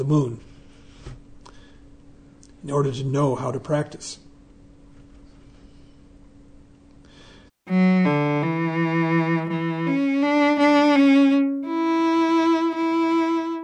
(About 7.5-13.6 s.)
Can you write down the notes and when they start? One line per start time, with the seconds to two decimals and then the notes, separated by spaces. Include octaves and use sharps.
7.69 F#3
8.05 D3
8.42 E3
9.50 E3
9.87 C#4
10.22 D4
10.59 D4
10.95 C#4
11.67 E4
12.76 E4